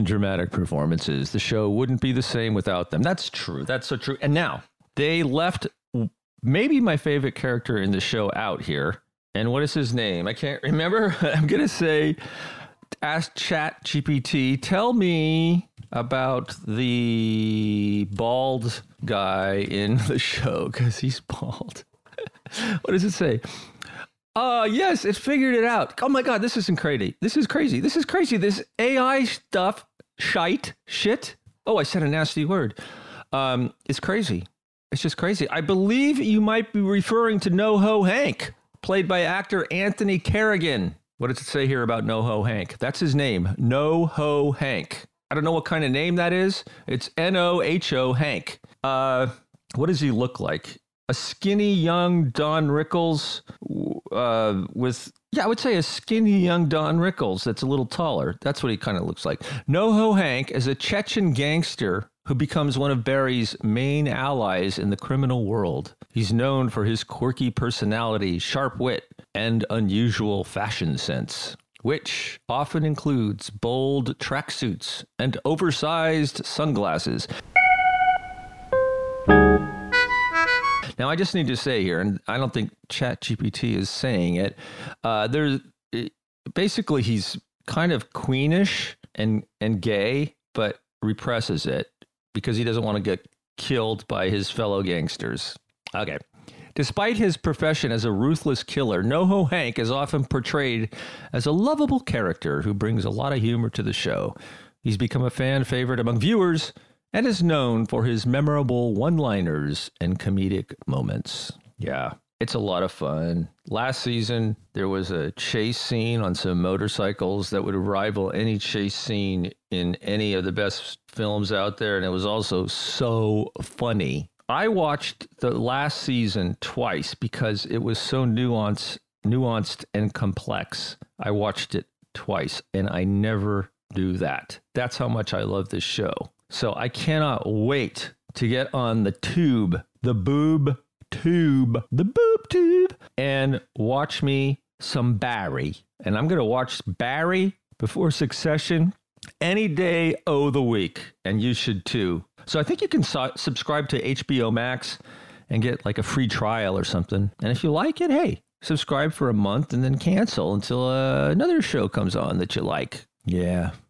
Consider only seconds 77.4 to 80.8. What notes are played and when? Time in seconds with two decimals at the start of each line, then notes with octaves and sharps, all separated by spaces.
77.56 F#5
78.73 C5
79.27 D2 G3 D#4 G#4 F#5 G#6
79.92 B4
80.10 B5
80.33 E4
80.46 B4
80.63 C#6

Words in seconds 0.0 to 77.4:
dramatic performances. The show wouldn't be the same without them. That's true. That's so true. And now they left maybe my favorite character in the show out here and what is his name? I can't remember. I'm going to say, ask Chat GPT, tell me about the bald guy in the show because he's bald. what does it say? Uh yes, it figured it out. Oh my god, this isn't crazy. This is crazy. This is crazy. This AI stuff, shite, shit. Oh, I said a nasty word. Um, it's crazy. It's just crazy. I believe you might be referring to NoHo Hank, played by actor Anthony Carrigan. What does it say here about NoHo Hank? That's his name, NoHo Hank. I don't know what kind of name that is. It's N O H O Hank. Uh, what does he look like? A skinny young Don Rickles uh, with, yeah, I would say a skinny young Don Rickles that's a little taller. That's what he kind of looks like. NoHo Hank is a Chechen gangster who becomes one of Barry's main allies in the criminal world. He's known for his quirky personality, sharp wit, and unusual fashion sense, which often includes bold tracksuits and oversized sunglasses.